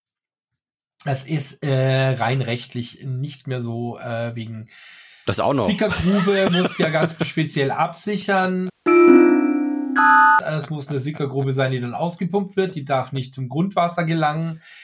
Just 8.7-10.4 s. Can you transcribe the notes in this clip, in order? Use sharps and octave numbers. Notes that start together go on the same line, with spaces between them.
D#4 F4 E6 D7
C4 D4 E4
A5 D#6 E6 F#6 G#6